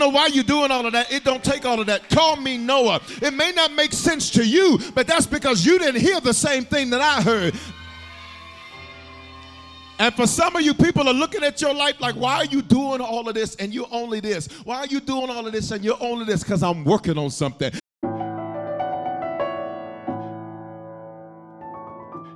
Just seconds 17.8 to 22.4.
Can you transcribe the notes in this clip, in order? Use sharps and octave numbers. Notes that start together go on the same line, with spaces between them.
A2 E3 G5
F#5
E5
D5
D5
F#5
F#5
F#5
E5
C#5
D5
A2 E3 F#5
A5
C#6
C#6
B5
E3 D6